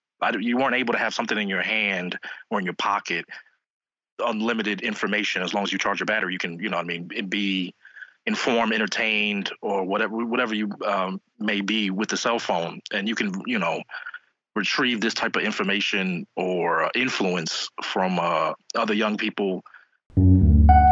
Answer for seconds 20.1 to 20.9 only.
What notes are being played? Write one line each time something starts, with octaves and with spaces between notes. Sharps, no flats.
F#2
D2
F#5